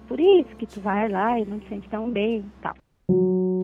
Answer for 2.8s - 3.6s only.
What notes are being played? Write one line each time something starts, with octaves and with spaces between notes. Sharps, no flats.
F#3